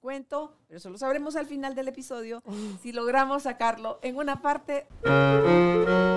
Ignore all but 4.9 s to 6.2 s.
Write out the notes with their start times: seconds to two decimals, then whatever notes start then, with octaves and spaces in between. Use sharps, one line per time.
5.04 C#3 A#4
5.31 A4
5.45 F3 D#4
5.59 F4
5.74 A4
5.86 F#3 A#4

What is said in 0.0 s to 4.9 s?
cuento, pero eso lo sabremos al final del episodio, si logramos sacarlo en una parte